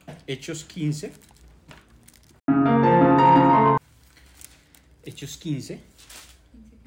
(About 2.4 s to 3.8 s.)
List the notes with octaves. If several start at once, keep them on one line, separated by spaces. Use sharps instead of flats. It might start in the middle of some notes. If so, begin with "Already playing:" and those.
C#3
A#3
F3 A5
C#3
F3 A#5
C#3 A#5
A3 C6